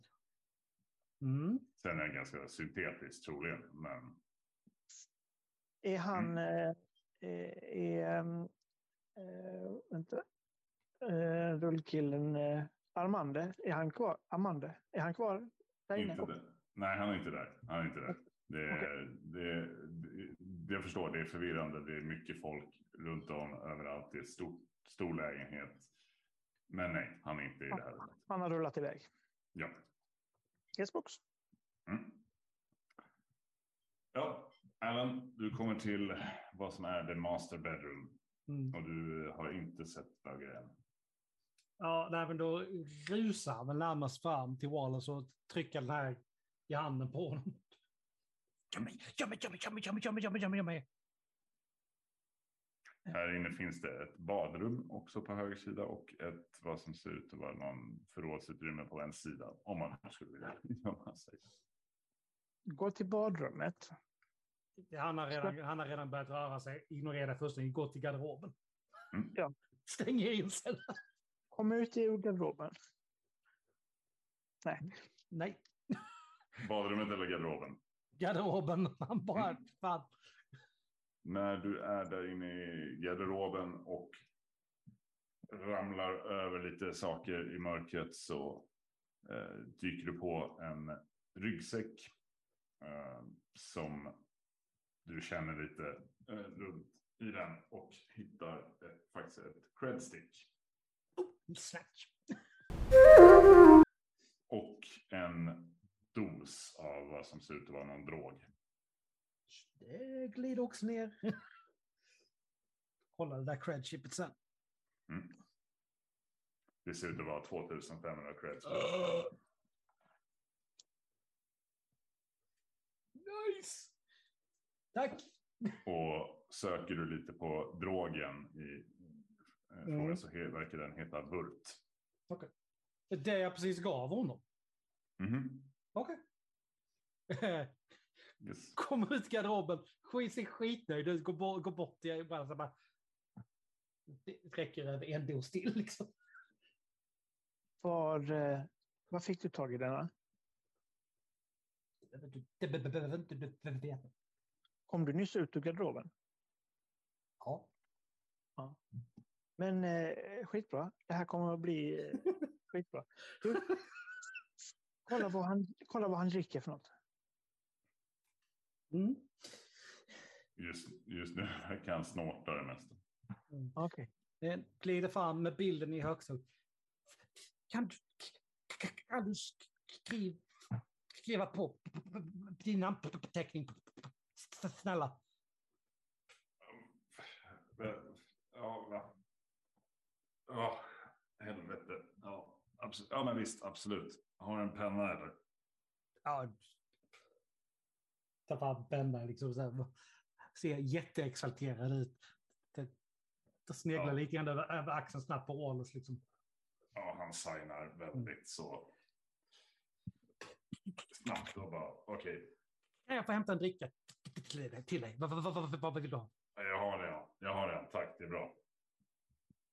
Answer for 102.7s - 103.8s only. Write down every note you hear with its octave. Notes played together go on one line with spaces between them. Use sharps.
C5
D#5
F4
G4
G4
F4
D#4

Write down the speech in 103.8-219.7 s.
och en dos av vad som ser ut att vara någon drog. Det glider också ner. Kolla det där credchipet sen. Mm. Det ser ut att vara 2500 creds. Nice! Tack! Och söker du lite på drogen i eh, Mm. frågan så verkar den heta Vurt. Det jag precis gav honom. Mhm. Okej. Yes. Kommer ut garderoben, skit, ser skitnöjd ut, går, bort- går bort till bara, så bara Det räcker över en dos till liksom. Var, eh, var fick du tag i denna? Det be- be- behöver inte du veta. Kom du nyss ut ur garderoben? Ja. Men eh, skitbra. Det här kommer att bli eh, skitbra. Du, kolla, vad han, kolla vad han dricker för något. Mm. Just, just nu verkar han snorta det mesta. Okej. Eh, Glider fram med bilden i högstad. Kan du, kan du skriva, skriva på din namnteckning? Snälla. Ja, va? Ja, helvete. Ja, absolut. ja, men visst, absolut. Har du en penna eller? Ja. Ta fram pennan liksom. Så här, ser jätteexalterad ut. Det, det sneglar Ja. lite grann över, över axeln snabbt på Wallace. Liksom. Ja, han signar väldigt så snabbt och bara okej. Kan jag få hämta en dricka till dig? Till dig? Vad, vad, vad, vad, vill du ha? Jag har det, ja. Jag har det, tack. Det är bra.